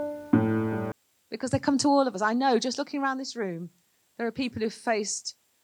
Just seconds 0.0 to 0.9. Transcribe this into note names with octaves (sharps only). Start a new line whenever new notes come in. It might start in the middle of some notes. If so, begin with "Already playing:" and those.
Already playing: D4
A2
G3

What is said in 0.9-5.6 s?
because they come to all of us. I know just looking around this room, there are people who've faced